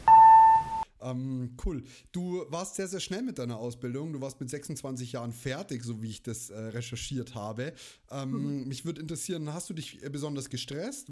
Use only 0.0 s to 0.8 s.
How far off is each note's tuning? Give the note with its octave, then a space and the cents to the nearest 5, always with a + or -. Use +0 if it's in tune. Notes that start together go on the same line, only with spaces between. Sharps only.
A5 +20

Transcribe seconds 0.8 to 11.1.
Ähm, cool. Du warst sehr, sehr schnell mit deiner Ausbildung. Du warst mit 26 Jahren fertig, so wie ich das äh, recherchiert habe. Ähm, mhm. Mich würde interessieren, hast du dich besonders gestresst?